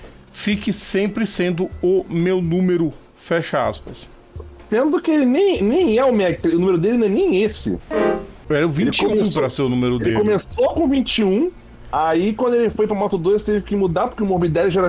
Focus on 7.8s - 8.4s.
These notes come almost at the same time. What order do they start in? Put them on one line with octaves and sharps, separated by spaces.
D#4 A3 G#3 F3 G4